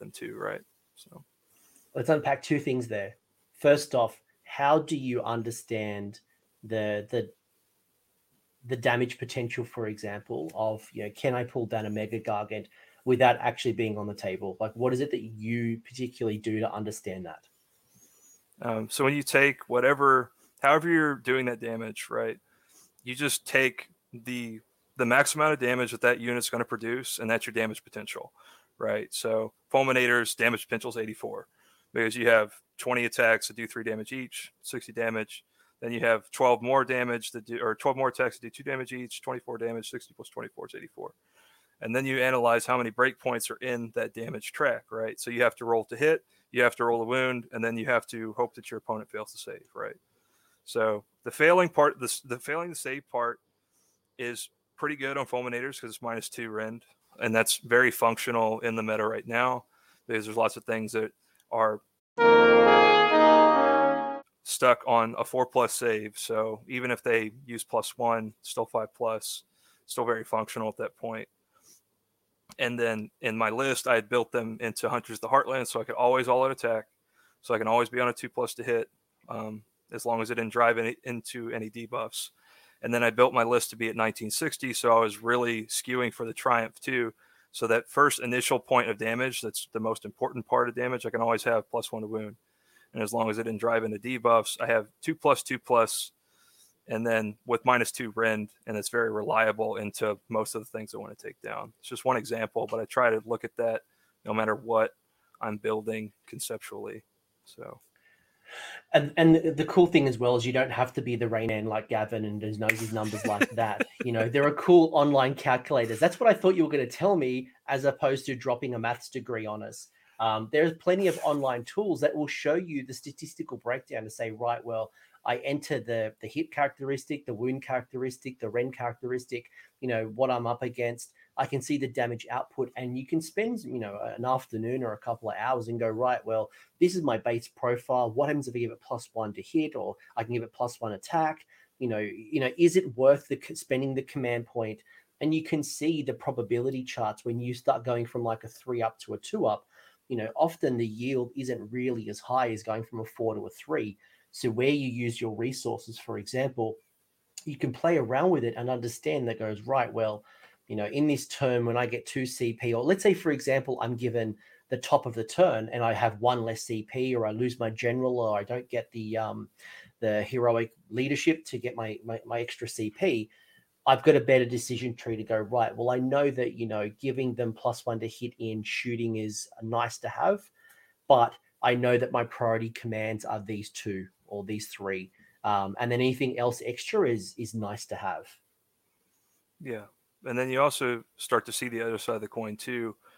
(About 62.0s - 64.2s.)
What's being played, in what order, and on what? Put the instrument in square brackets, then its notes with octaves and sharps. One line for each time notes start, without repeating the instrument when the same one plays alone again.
[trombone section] F2 D#3 A#3 A#4
G#4
D#2 D#3 A#3 D#4
C#4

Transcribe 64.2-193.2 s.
stuck on a four plus save. So even if they use plus one, still five plus, still very functional at that point. And then in my list, I had built them into Hunters the Heartland, so I could always all out attack, so I can always be on a two plus to hit, um, as long as it didn't drive any, into any debuffs. And then I built my list to be at 1960, so I was really skewing for the Triumph too. So that first initial point of damage, that's the most important part of damage, I can always have plus one to wound and as long as it didn't drive into debuffs, I have two plus two plus, and then with minus two rend, and it's very reliable into most of the things I want to take down. It's just one example, but I try to look at that no matter what I'm building conceptually. So. And and the cool thing as well is you don't have to be the Rain like Gavin and just know his numbers like that. You know, there are cool online calculators. That's what I thought you were going to tell me, as opposed to dropping a maths degree on us. Um, there's plenty of online tools that will show you the statistical breakdown to say, right, well, I enter the the hit characteristic, the wound characteristic, the rend characteristic, you know, what I'm up against. I can see the damage output, and you can spend, you know, an afternoon or a couple of hours and go, right, well, this is my base profile. What happens if I give it plus one to hit, or I can give it plus one attack? You know, you know, is it worth the spending the command point? And you can see the probability charts when you start going from like a three up to a two up. You know, often the yield isn't really as high as going from a four to a three. So where you use your resources, for example, you can play around with it and understand that goes right. Well, you know, in this turn, when I get two CP, or let's say, for example, I'm given the top of the turn and I have one less CP, or I lose my general, or I don't get the um, the heroic leadership to get my, my my extra CP. I've got a better decision tree to go right. Well, I know that you know giving them plus one to hit in shooting is nice to have, but I know that my priority commands are these two or these three, um, and then anything else extra is is nice to have. Yeah, and then you also start to see the other side of the coin too,